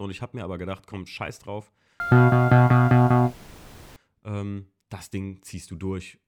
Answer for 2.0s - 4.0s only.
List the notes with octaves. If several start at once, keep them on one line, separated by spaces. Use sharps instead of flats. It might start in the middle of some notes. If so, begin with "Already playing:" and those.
Already playing: F5
B2
B2
B2
B2
B2
B2